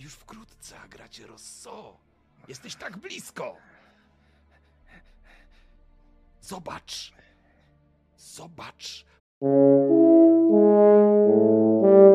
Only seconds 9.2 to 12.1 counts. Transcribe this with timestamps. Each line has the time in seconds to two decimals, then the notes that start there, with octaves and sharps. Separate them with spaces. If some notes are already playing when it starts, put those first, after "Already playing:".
9.43 C#3
9.90 E4
10.51 G#3
11.27 A2
11.81 G3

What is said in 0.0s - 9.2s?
już wkrótce gracie Rosso. Jesteś tak blisko. Zobacz. Zobacz.